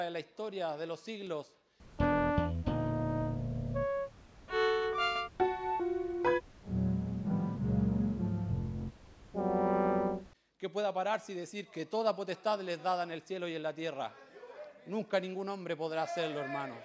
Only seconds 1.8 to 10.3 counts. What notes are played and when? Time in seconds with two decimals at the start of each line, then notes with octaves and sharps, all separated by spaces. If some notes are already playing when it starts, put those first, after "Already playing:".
2.00 E1 F2 B3 D4
2.37 E2
2.66 E1 A#2 D3 D#4
3.75 C#5
4.49 F#4 A4
4.94 F5 D6
5.40 F#4 A5
5.80 F4
6.25 B4 B5 G#6
6.65 E2 A#2 F#3 G#3
7.22 A2 D#3 F3 G3 B3
7.58 C#2 A#2 C#3 F#3 G#3 A#3
8.17 G#2 F3 F#3 A3
8.49 F1
9.36 F2 F#3 G3 B3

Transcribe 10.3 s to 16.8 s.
que pueda pararse y decir que toda potestad les es dada en el cielo y en la tierra. Nunca ningún hombre podrá hacerlo, hermanos.